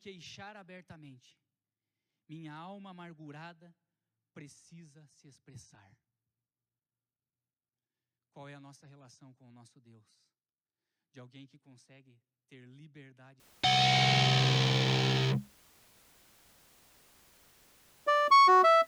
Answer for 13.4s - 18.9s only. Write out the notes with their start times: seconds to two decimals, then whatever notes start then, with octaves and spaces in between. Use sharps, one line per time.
13.64 C2 F#5
18.07 D5
18.31 C#6
18.48 F#4
18.64 E5